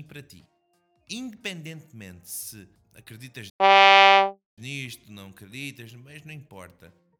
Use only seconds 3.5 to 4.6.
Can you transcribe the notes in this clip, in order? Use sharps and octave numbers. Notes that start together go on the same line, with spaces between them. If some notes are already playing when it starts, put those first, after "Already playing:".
G3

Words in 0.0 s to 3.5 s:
para ti. Independentemente se acreditas